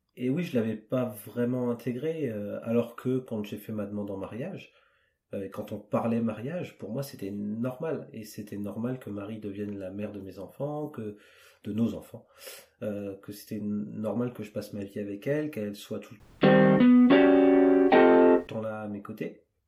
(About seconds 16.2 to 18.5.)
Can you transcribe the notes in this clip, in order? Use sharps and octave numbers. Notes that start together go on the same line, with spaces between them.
D#3 G3 C4
B3
C#4 F#4 G4 C#5 D5
C4 F4 G4 A4 D#5 G5